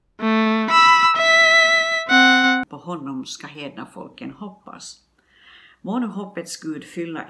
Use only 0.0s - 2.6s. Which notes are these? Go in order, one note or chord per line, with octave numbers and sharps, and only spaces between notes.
A3
B5 E6
E5 B6
C4 F#5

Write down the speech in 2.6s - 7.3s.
på honom ska hedna folken hoppas. Må nu hoppets Gud fylla